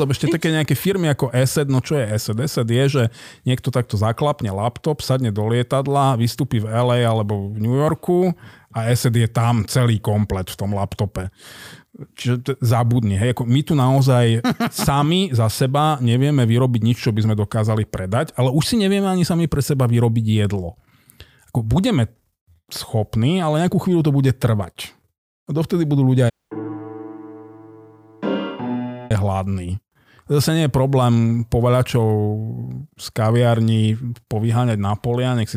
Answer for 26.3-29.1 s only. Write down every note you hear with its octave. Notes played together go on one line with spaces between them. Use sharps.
A2 D#3
G3 A#3 C#4 D#4 C5
B2